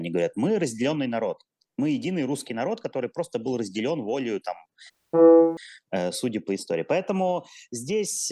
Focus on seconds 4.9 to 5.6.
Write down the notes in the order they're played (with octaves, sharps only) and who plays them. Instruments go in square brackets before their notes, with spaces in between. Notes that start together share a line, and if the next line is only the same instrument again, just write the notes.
[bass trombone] E3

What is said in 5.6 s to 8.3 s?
э, судя по истории. Поэтому здесь...